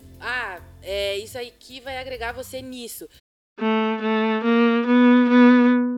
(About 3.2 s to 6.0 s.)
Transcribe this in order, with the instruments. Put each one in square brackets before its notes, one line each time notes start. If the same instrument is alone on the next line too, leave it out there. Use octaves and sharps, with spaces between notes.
[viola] A3
A3
A#3
B3
B3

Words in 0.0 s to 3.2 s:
ah, é, isso aqui vai agregar você nisso.